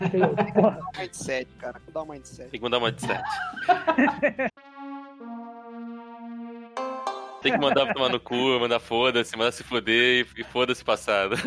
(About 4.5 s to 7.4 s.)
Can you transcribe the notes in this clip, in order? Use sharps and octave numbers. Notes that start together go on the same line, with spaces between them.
C#4
A#3
C4
G4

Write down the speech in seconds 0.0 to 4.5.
Entendeu? Porra. Mudar o mindset, cara. Mudar o mindset. Tem que mandar de sete.